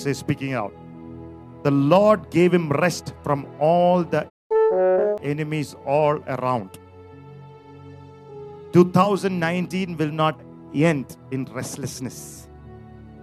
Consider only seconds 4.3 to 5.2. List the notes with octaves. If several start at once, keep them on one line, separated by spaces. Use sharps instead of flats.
A4
F#3
G#3